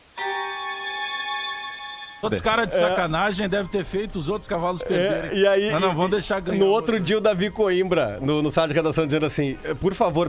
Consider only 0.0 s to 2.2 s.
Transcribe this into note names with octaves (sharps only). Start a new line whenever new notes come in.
G4 G#5 A#5 C#6 A6